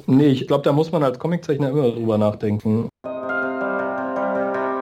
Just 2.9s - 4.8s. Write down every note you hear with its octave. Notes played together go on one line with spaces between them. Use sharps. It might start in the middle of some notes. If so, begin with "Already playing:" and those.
C3 D#5
C3
F5
C3
G3
C3
C3
G3
C3
C3